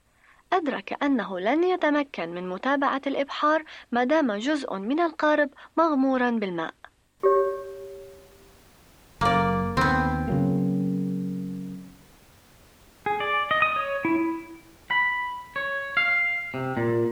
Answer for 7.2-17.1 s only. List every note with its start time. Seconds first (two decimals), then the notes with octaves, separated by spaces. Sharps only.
7.23 G4 C#5
9.21 F#1 A#3 D5
9.77 D#2 B3 C4
10.28 C#3 F#3 A#3
13.06 G#4
13.20 D5
13.51 D#5
13.62 D#6
13.76 C#5
14.05 E4
14.91 B5
15.56 C#5
15.97 F5
16.54 C3
16.77 A#2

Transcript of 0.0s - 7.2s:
أدرك أنه لن يتمكن من متابعة الإبحار ما دام جزء من القارب مغمورا بالماء.